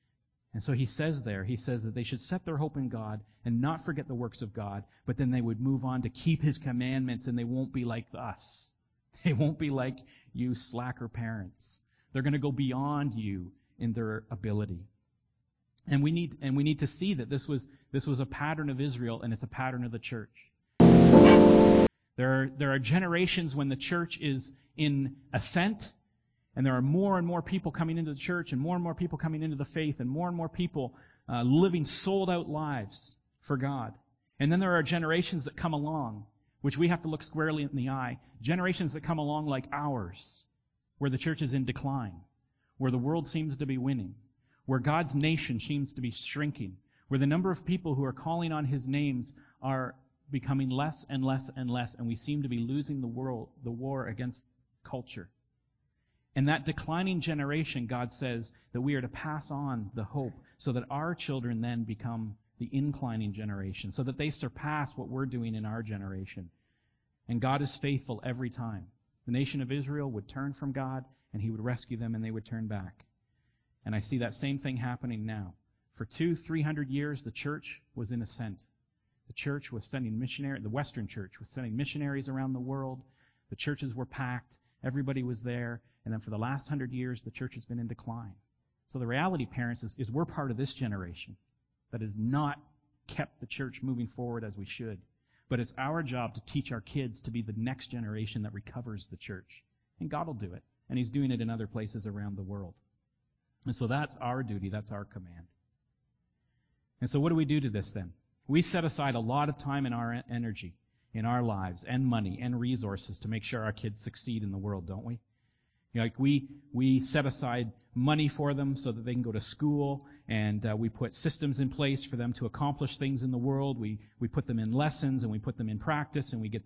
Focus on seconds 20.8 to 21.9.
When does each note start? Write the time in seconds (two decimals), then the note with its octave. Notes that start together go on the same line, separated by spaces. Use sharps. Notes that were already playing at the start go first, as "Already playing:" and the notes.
Already playing: F2 C3 E3 A#3
21.13 G2 F3 A3 C4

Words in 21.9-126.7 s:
There are, there are generations when the church is in ascent and there are more and more people coming into the church and more and more people coming into the faith and more and more people uh, living sold out lives for God. And then there are generations that come along which we have to look squarely in the eye, generations that come along like ours, where the church is in decline, where the world seems to be winning, where God's nation seems to be shrinking, where the number of people who are calling on His names are becoming less and less and less, and we seem to be losing the world, the war against culture. And that declining generation, God says that we are to pass on the hope so that our children then become the inclining generation, so that they surpass what we're doing in our generation. And God is faithful every time. The nation of Israel would turn from God, and He would rescue them, and they would turn back. And I see that same thing happening now. For two, three hundred years, the church was in ascent. The church was sending missionaries, the Western church was sending missionaries around the world. The churches were packed. Everybody was there. And then for the last hundred years, the church has been in decline. So the reality, parents, is, is we're part of this generation that has not kept the church moving forward as we should. But it's our job to teach our kids to be the next generation that recovers the church. And God will do it. And He's doing it in other places around the world. And so that's our duty. That's our command. And so what do we do to this then? We set aside a lot of time and our energy in our lives and money and resources to make sure our kids succeed in the world, don't we? You know, like we we set aside money for them so that they can go to school, and uh, we put systems in place for them to accomplish things in the world. We we put them in lessons and we put them in practice, and we get